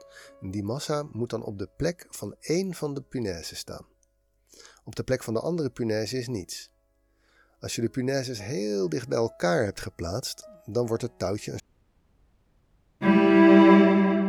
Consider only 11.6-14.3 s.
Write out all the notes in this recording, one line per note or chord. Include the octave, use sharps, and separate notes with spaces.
G3 E4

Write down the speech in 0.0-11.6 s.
Die massa moet dan op de plek van één van de punaises staan. Op de plek van de andere punaise is niets. Als je de punaises heel dicht bij elkaar hebt geplaatst, dan wordt het touwtje een